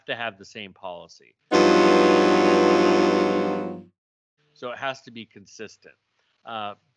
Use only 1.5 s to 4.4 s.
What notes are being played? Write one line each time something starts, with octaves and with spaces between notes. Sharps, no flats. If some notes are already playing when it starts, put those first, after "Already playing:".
G2 F3 F#3 B3 D#4 F4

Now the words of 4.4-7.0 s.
So it has to be consistent. Uh,